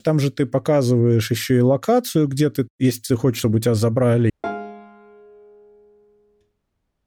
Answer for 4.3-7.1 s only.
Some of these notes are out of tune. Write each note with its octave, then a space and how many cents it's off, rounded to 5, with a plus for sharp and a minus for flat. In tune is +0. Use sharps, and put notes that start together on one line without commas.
G#3 +0 F5 +0 G#5 +0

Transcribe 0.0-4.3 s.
Там же ты показываешь еще и локацию, где ты, если ты хочешь, чтобы тебя забрали,